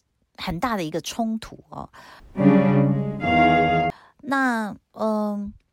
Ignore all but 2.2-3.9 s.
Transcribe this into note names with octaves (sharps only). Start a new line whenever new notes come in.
C#3 F#3 G3 D4
G#3
E2 D#3 G#4 F5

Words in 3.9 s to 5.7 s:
那嗯，